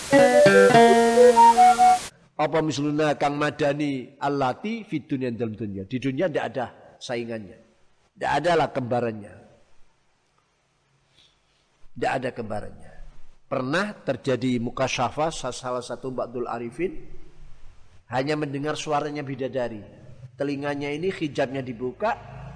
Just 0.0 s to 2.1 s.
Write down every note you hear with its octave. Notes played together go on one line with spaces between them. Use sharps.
C#4 C#5
B3
D5
G3
B4
B3
A#3 A#4
G4
A#4
B4
A#5
F#5
F#5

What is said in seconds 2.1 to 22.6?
apa misluhunna kang madani allati fi dunia dalam dunia di dunia tidak ada saingannya tidak ada lah kembarannya tidak ada kembarannya Pernah terjadi muka syafa salah satu Ba'dul Arifin hanya mendengar suaranya bidadari. Telinganya ini hijabnya dibuka